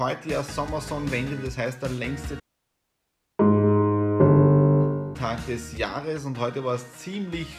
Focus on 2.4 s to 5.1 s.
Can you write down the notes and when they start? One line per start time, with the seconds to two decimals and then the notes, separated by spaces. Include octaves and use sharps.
3.39 G#2
4.20 G1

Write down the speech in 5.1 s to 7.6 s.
Tag des Jahres und heute war es ziemlich